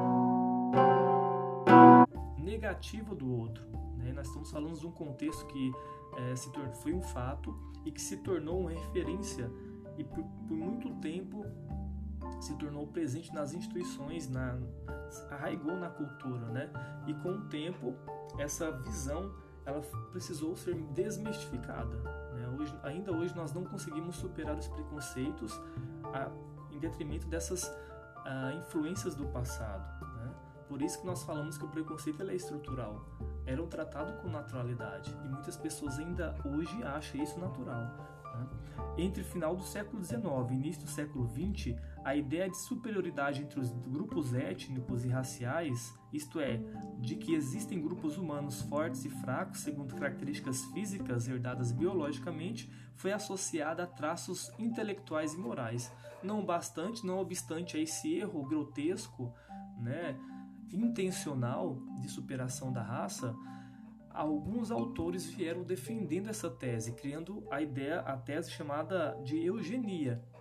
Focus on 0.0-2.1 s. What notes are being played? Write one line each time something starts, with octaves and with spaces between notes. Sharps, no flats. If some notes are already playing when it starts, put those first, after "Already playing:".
Already playing: B2 F#3 B3
C3 F#3 C4
B2 F#3 B3 E4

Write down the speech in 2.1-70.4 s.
negativa do outro. Né? Nós estamos falando de um contexto que é, se foi um fato e que se tornou uma referência e por, por muito tempo se tornou presente nas instituições, na, arraigou na cultura, né? E com o tempo essa visão ela precisou ser desmistificada. Né? Hoje, ainda hoje nós não conseguimos superar os preconceitos a, em detrimento dessas a, influências do passado. Por isso que nós falamos que o preconceito é estrutural. Era um tratado com naturalidade e muitas pessoas ainda hoje acham isso natural. Né? Entre o final do século XIX e início do século XX, a ideia de superioridade entre os grupos étnicos e raciais, isto é, de que existem grupos humanos fortes e fracos segundo características físicas herdadas biologicamente, foi associada a traços intelectuais e morais. Não bastante, não obstante a esse erro grotesco, né? Intencional de superação da raça, alguns autores vieram defendendo essa tese, criando a ideia, a tese chamada de eugenia,